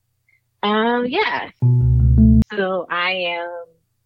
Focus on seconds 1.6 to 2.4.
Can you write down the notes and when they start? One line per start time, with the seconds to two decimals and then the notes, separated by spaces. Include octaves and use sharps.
1.62 B2
1.81 C#2
1.99 C#2
2.18 A3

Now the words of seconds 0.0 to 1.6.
Um, yeah.